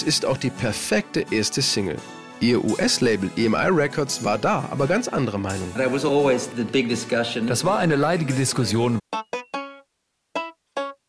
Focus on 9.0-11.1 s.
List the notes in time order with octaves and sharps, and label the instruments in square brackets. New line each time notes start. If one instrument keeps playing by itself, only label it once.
[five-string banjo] A3 A4
B3 B4
C#4 C#5
E4 E5
C#4 C#5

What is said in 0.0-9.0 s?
ist auch die perfekte erste Single. Ihr US-Label EMI Records war da, aber ganz andere Meinung. Das war eine leidige Diskussion,